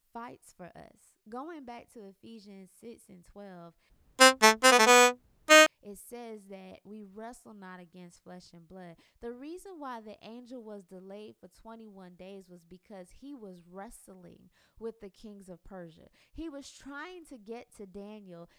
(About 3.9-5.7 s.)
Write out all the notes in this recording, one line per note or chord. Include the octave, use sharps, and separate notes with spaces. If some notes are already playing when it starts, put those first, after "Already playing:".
C4
A3
C4
B3
A3
B3
D#4